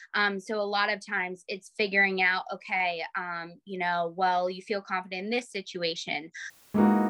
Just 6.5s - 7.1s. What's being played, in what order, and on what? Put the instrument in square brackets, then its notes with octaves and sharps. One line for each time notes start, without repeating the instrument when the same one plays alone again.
[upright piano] E3 A#3 D#4 F#4 [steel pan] G#3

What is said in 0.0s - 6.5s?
Um, so a lot of times it's figuring out, okay, um, you know, well, you feel confident in this situation.